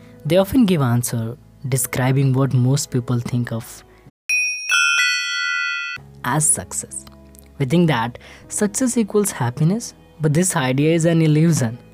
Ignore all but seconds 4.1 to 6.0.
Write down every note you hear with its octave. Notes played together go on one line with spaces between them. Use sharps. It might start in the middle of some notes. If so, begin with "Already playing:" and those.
D#7
F6 F#6 E7
F#6 B6